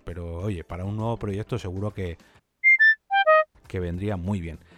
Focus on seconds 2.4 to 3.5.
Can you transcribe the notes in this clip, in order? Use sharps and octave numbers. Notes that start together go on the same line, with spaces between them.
C7
A6
G5
D#5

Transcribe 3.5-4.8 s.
vendría muy bien.